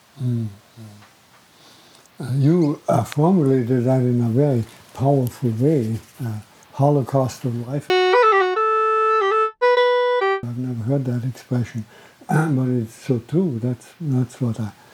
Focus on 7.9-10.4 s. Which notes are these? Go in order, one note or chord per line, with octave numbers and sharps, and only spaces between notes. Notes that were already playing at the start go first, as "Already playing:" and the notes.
Already playing: F#4
B4
A4
G4
F#4
A4
G4
A4
B4
B4
G4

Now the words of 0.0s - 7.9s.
Mm. Uh, you uh, formulated that in a very powerful way. Uh, Holocaust of life.